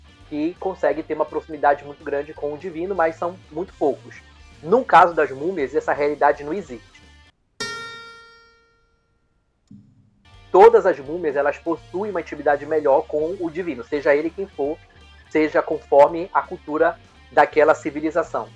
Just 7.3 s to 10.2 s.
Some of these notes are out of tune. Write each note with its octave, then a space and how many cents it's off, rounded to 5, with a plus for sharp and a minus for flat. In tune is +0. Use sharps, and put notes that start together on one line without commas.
A#4 -20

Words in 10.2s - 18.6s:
Todas as múmias elas possuem uma intimidade melhor com o divino, seja ele quem for, seja conforme a cultura daquela civilização.